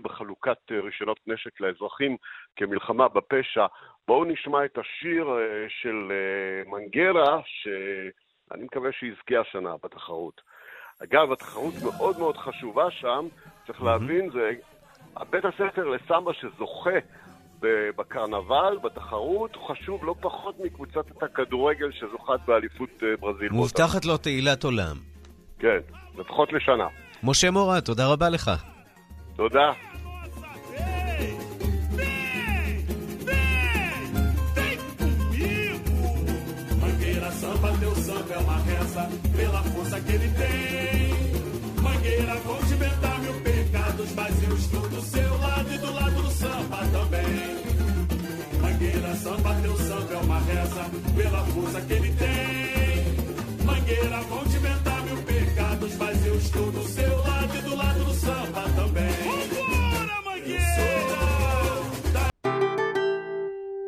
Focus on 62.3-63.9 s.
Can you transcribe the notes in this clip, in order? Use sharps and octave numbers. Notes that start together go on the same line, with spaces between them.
C3 E3 A3 G4
G4
A4
G4